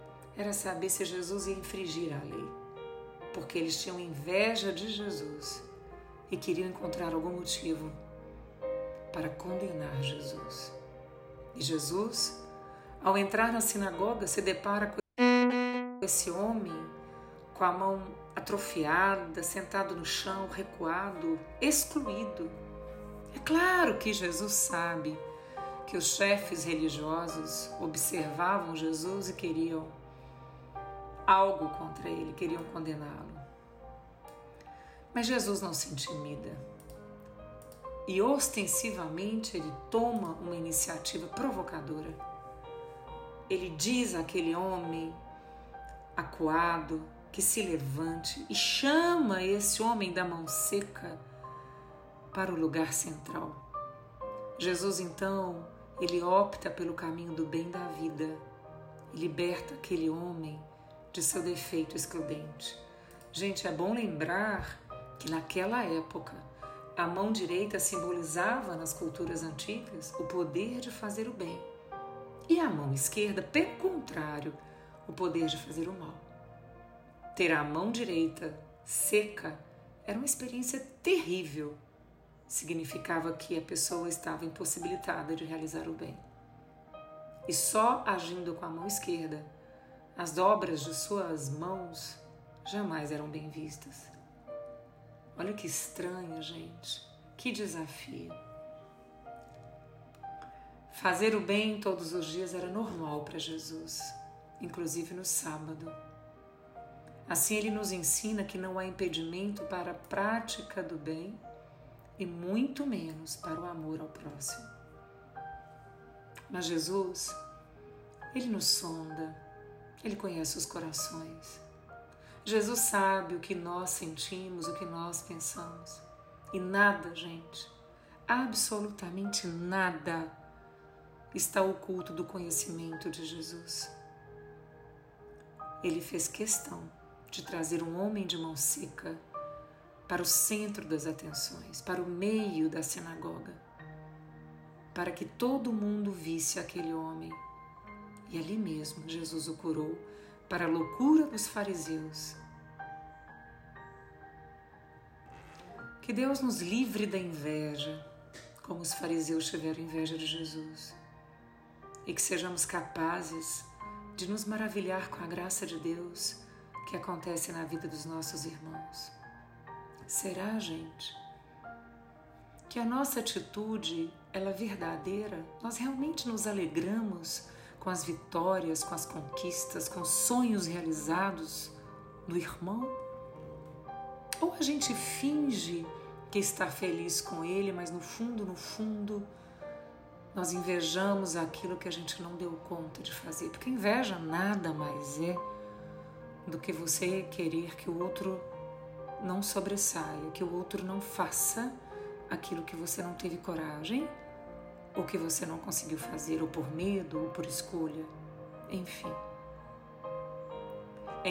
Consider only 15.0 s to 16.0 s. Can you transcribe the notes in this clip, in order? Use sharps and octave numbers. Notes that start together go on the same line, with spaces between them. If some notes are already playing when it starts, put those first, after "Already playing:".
B3
B3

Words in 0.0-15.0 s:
era saber se Jesus ia infringir a lei, porque eles tinham inveja de Jesus e queriam encontrar algum motivo para condenar Jesus. E Jesus, ao entrar na sinagoga, se depara com